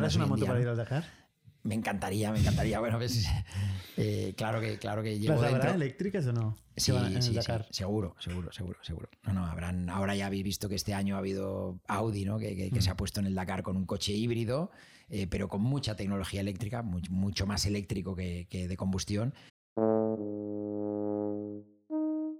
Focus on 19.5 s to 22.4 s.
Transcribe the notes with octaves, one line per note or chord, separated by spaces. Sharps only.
A2
G#2
D#4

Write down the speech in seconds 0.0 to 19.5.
¿No eres una moto para ir al Dakar? Me encantaría, me encantaría. Bueno, pues, eh, claro que claro que llevo ¿Las habrá eléctricas o no? Sí, sí, seguro, seguro, seguro, seguro. No, no, habrán. Ahora ya habéis visto que este año ha habido Audi, ¿no? Que, se ha mm. puesto en el Dakar con un coche híbrido, eh, pero con mucha tecnología eléctrica, mucho, más eléctrico que, de combustión.